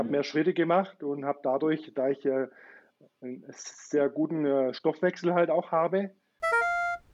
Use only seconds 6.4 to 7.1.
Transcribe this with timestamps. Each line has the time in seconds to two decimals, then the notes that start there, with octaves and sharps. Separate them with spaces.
6.43 E5
6.52 A#4
6.61 F5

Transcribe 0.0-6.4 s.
habe mehr Schritte gemacht und habe dadurch, da ich äh, einen sehr guten äh, Stoffwechsel halt auch habe,